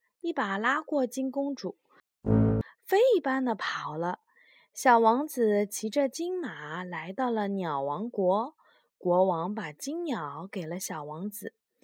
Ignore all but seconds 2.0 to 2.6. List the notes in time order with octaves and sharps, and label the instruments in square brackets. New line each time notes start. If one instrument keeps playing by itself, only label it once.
[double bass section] A1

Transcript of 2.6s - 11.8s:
飞一般的跑了。小王子骑着金马来到了鸟王国，国王把金鸟给了小王子，